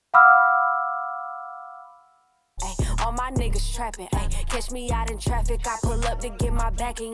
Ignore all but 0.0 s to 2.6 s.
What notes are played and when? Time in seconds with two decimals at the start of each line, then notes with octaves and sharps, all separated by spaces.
0.14 F5 F#5 B5 D6 E6 F6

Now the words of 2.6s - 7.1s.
Ayy, all my niggas trapping. Ayy, catch me out in traffic, I pull up to get my backing.